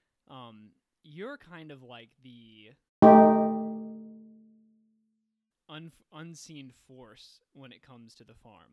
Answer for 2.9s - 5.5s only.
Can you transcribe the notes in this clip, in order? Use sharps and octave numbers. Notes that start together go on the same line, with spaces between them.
A3 D#4 G4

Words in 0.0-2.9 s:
um, You're kind of like the